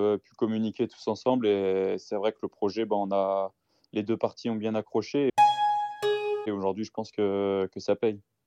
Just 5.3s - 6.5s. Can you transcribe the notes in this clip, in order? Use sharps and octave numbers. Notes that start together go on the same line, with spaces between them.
G#5
G#4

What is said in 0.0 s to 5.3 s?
communiquer tous ensemble. Et c'est vrai que le projet, bah, on a, les deux parties ont bien accroché.